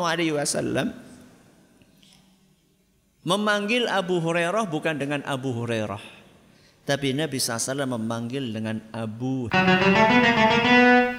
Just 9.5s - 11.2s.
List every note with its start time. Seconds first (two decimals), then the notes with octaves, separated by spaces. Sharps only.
9.54 F#3
9.68 F#3
9.81 G3
9.95 A3
10.10 B3
10.23 A#3
10.37 A3
10.50 A#3
10.64 B3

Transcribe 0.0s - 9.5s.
Alaihi Wasallam Memanggil Abu Hurairah bukan dengan Abu Hurairah. Tapi Nabi SAW memanggil dengan Abu